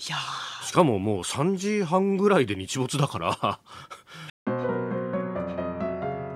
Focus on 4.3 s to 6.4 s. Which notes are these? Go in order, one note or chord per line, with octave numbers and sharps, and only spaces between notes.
B2 C5
B4
F#3 A#4
F#3 C5
F#3 C#5
F2 D5
F2 D#5
F#3 E5
C#3 F5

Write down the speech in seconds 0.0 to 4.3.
し かももう3時半ぐらいで日没だから